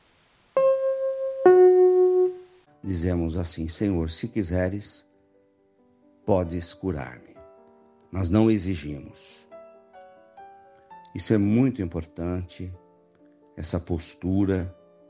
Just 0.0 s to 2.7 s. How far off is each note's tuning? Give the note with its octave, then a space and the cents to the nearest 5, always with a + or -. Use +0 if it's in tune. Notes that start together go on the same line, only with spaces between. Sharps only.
C5 +35
F#4 -20